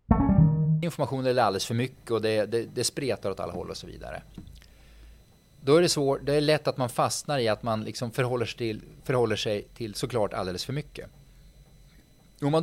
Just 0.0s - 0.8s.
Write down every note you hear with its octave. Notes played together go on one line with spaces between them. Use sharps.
A3
C#4
G3
D#3